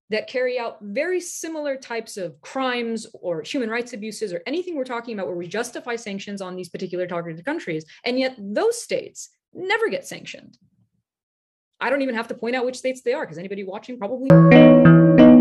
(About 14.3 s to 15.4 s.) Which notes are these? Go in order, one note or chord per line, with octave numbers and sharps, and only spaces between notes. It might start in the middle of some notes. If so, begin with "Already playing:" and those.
Already playing: E3 C#5
B3 D#4
E3
B3 D#4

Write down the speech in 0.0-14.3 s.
that carry out very similar types of crimes or human rights abuses or anything we're talking about where we justify sanctions on these particular targeted countries. And yet those states never get sanctioned. I don't even have to point out which states they are because anybody watching probably